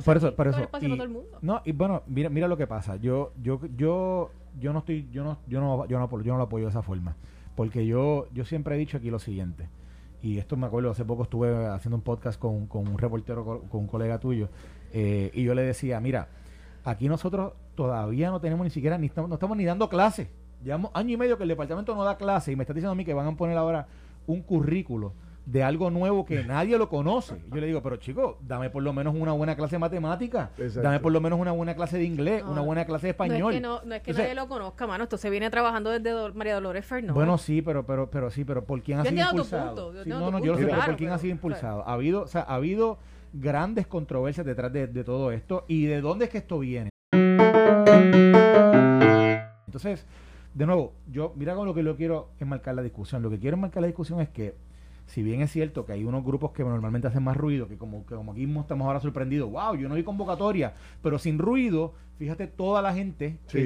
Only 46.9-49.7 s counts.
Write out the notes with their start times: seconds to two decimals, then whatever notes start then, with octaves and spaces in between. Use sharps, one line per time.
47.13 F#3
47.39 A3
47.54 A3
47.66 G#3
47.86 G#3
47.92 F#3
48.13 F#3
48.34 A3
48.54 G#3
48.73 C3
49.01 A2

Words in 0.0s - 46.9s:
Por eso, por eso. Y, No, y bueno, mira, mira lo que pasa. Yo yo yo yo no estoy yo no yo no yo no, yo no lo apoyo de esa forma, porque yo yo siempre he dicho aquí lo siguiente. Y esto me acuerdo, hace poco estuve haciendo un podcast con, con un reportero, con, un colega tuyo, eh, y yo le decía, mira, aquí nosotros todavía no tenemos ni siquiera, ni estamos, no estamos ni dando clases. Llevamos año y medio que el departamento no da clase y me está diciendo a mí que van a poner ahora un currículo de algo nuevo que nadie lo conoce. Yo le digo, pero chico, dame por lo menos una buena clase de matemática, dame por lo menos una buena clase de inglés, una buena clase de español. No es que, no, es que nadie lo conozca, mano. Esto se viene trabajando desde María Dolores Fernández. Bueno, sí, pero, pero, pero sí, pero ¿por quién ha sido impulsado? no, no, yo lo sé, pero ¿por quién ha sido impulsado? Ha habido, o sea, ha habido grandes controversias detrás de, de todo esto y de dónde es que esto viene.